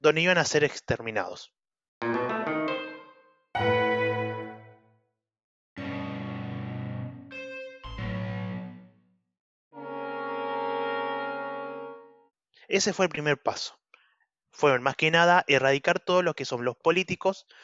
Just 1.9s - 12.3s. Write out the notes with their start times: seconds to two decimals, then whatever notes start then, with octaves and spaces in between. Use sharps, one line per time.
2.02 A#2
2.14 B2
2.29 A3
2.47 D#3
2.68 C5
3.55 A2 B4 F#5
5.78 G2 B2 C#4
7.32 C5
7.85 A1 C6
7.98 A2 F#3 B3
9.75 C#3 A#3 C4 C#4 A#4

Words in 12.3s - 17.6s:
Ese fue el primer paso. Fueron más que nada erradicar todo lo que son los políticos